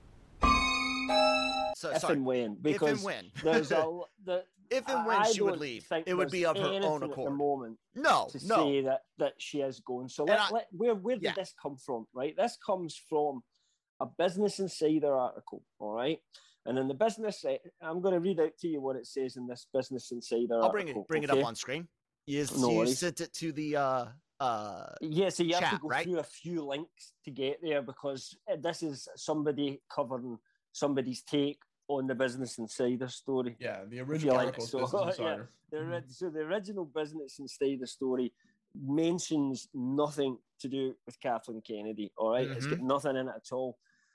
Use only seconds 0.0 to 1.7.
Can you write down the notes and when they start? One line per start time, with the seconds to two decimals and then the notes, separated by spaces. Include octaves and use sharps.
0.43 C4 F5 C6 D6 D#6 C#7
1.09 D#5 G5 G#5 E6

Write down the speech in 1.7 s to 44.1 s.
So if sorry, and when, if and when. there's a the, if and when I she would leave, it would be of her own anything At the accord. moment, No, to no. say that that she is going. So let, I- let, where where did Yeah. this come from? Right, this comes from a Business Insider article. All right, and in the business, eh, I'm going to read out to you what it says in this Business Insider. I'll bring article, it bring it up on screen. You, No you worries. sent it to the uh uh Yeah, so you have chat, to go right? through a few links to get there because uh, this is somebody covering somebody's take on the Business Insider story. Yeah, the original like so. Yeah. The, Mm-hmm. so the original Business Insider story mentions nothing to do with Kathleen Kennedy. All right? it's Mm-hmm. got nothing in it at all.